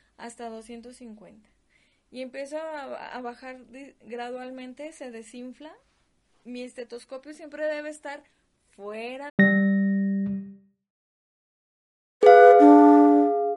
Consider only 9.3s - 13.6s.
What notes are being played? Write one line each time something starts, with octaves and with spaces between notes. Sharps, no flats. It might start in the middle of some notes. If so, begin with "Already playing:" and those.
G3 A#6
G#4 B4 F5
D4